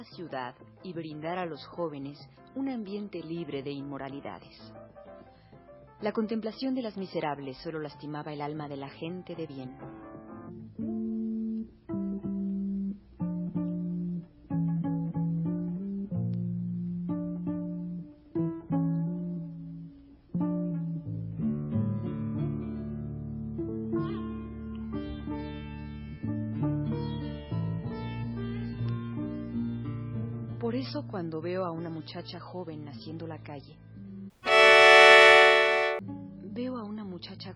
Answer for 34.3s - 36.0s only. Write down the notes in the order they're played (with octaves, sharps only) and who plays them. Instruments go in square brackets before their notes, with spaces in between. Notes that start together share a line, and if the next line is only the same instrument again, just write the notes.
[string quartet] F#4 A4 D5 E5 F#5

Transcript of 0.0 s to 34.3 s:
ciudad y brindar a los jóvenes un ambiente libre de inmoralidades. La contemplación de las miserables solo lastimaba el alma de la gente de bien. Cuando veo a una muchacha joven naciendo la calle,